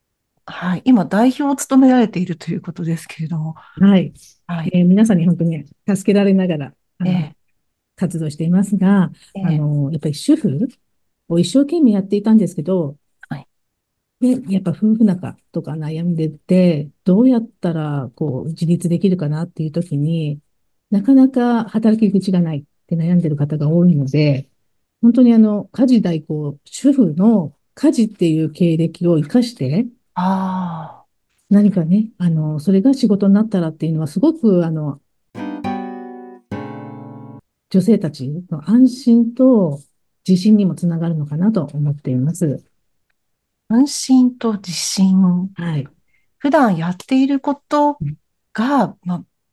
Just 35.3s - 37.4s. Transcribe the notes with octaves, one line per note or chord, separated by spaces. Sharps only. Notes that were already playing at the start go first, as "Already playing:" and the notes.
D3 G3 A#3 B3 D4 D#4
G3 B3 F#4 C#5 G5
A#2 C#3 A3 C4 D4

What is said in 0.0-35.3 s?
はい、今代表を務められているということですけれども、はい。はい、えー皆さんに本当に助けられながら、あのえ活動していますが、あの、やっぱり主婦を一生懸命やっていたんですけど、はいで、やっぱ夫婦仲とか悩んでて、どうやったらこう自立できるかなっていう時に、なかなか働き口がないって悩んでる方が多いので、本当にあの、家事代行、主婦の家事っていう経歴を生かして、あ何かね、あの、それが仕事になったらっていうのはすごくあの、